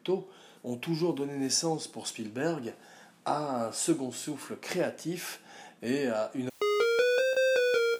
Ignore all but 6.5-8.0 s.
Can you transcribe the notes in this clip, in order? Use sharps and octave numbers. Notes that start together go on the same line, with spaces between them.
G#4
A#4
B4
C5
C5
B4
A#4